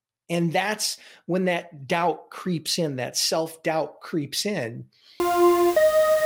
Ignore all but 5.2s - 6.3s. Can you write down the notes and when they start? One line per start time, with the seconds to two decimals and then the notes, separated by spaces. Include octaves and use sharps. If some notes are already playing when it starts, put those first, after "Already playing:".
Already playing: F4
5.76 D#5